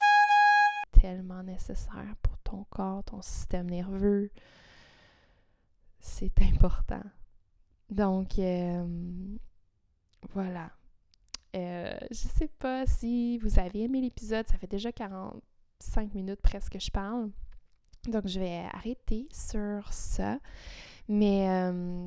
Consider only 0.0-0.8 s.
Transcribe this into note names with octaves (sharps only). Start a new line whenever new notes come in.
G#5
G#5